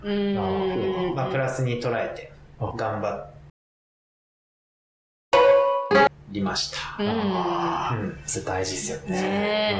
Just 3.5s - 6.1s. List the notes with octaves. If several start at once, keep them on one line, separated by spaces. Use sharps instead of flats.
B4 C#5
C#4 G#4